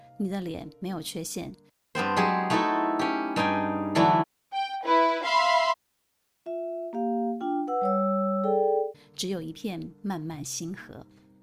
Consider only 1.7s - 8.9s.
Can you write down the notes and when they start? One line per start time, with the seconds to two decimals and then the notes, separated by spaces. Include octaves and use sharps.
1.95 G2 B3 C4 C5
2.16 F#3 G#3 G4 G#4
2.50 A3 D#4 E4 F#4 A4 E5
2.99 C#4 G4
3.36 G2 D#4 G#4 G5 G#5
3.95 D3 E3 F#3 A3 D4 E4
4.53 G5
4.85 E4 B4
5.24 E5 F5 B5 C6
6.46 F4 E5
6.93 A#3 G4 F5
7.41 D4 F4 G5
7.68 B4 F#5 E6
7.81 G3 C#5 E6
8.44 G#4 A4 D5 G5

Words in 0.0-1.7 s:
你的脸没有缺陷，